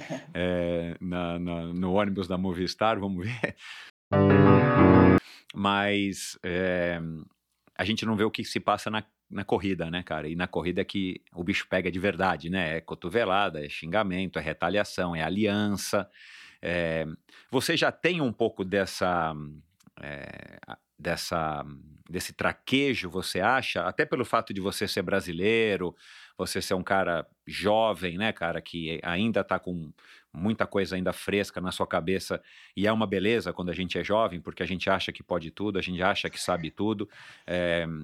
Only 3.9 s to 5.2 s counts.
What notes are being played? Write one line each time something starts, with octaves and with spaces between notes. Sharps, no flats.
G2 D3
C#3
B2
F#2 A2
B2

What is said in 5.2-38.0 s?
Mas é, a gente não vê o que se passa na, na corrida, né, cara? E na corrida é que o bicho pega de verdade, né? É cotovelada, é xingamento, é retaliação, é aliança. É, você já tem um pouco dessa. é, dessa desse traquejo, você acha? Até pelo fato de você ser brasileiro, você ser um cara jovem, né, cara, que ainda tá com muita coisa ainda fresca na sua cabeça e é uma beleza quando a gente é jovem, porque a gente acha que pode tudo, a gente acha que sabe tudo. É,